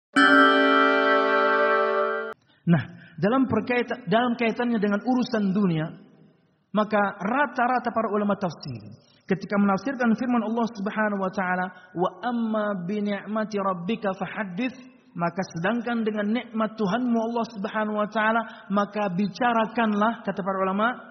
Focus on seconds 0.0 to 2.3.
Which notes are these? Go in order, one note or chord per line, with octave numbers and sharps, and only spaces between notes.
A3 C#4 G4 D5 E6 F6 G6 A6